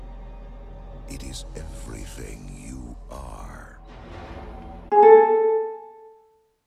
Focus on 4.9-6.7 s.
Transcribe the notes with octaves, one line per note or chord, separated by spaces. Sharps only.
G#4
A4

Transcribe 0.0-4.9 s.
It is everything you are.